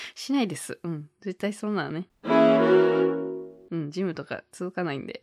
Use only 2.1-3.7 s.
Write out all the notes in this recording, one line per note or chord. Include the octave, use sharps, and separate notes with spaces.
E3 A#3 C#4 E4 G#4
F#4 A#4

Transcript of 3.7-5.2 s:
うん。ジムとか続かないんで。